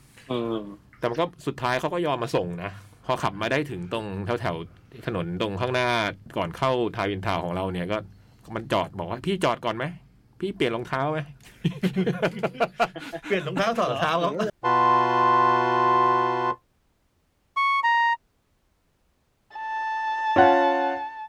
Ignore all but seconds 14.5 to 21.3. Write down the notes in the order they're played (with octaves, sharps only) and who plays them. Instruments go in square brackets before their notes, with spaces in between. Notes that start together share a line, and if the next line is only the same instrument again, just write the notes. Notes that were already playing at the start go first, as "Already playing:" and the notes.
[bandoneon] B2 F4 F#4 B4 A5 C6
[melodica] C#6
A#5
[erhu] A5
[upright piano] C#4 F4 F#5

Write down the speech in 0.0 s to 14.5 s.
อืมแต่มันก็สุดท้ายเขาก็ยอมมาส่งนะพอขับมาได้ถึงตรงแถวแถวๆถนนตรงข้างหน้าก่อนเข้าทาวินทาวน์ของเราเนี่ยก็มันจอดบอกว่าพี่จอดก่อนไหมพี่เปลี่ยนรองเท้าไหมเปลี่ยนรองเท้าถอดรองเท้าครับ